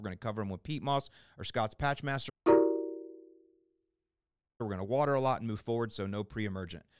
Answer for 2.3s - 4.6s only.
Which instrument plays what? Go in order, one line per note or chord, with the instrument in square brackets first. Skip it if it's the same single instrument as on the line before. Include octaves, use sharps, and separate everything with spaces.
[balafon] E4 F#4 G4 A#4 D5 A#5